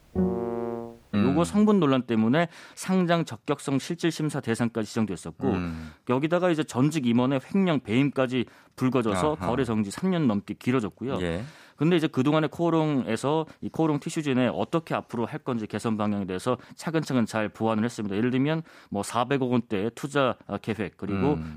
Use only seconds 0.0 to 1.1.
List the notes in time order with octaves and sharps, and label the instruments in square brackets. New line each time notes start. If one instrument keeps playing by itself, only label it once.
[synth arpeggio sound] F2 F#3 [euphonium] A#2 [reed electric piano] F#4